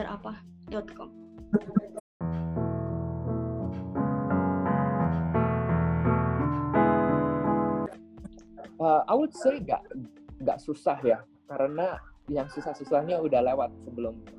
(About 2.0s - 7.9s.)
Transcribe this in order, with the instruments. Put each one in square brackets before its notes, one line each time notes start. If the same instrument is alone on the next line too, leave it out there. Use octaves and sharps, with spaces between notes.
[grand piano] E2
B2 A3 E4
E2
B2 A3 E4
F#2
C#3 G#3 B3
F#2
C#3 G#3 B3
E2
B2 A3
E2
B2 A3
D3
G#3 B3 E4 G#4
D3
G#3 B3 E4 G#4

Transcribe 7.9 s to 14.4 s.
Uh, I would say gak, gak susah ya, karena yang susah-susahnya udah lewat sebelum